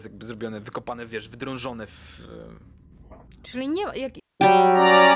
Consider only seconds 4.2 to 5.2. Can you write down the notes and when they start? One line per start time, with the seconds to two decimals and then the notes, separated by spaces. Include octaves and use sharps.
4.41 F#3 G3 G4
4.76 C#4 D5 A#5